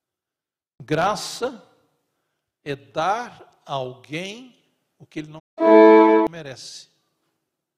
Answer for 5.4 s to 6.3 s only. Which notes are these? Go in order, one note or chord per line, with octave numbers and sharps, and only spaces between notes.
A3 E4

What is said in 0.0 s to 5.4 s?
Graça é dar a alguém o que ele não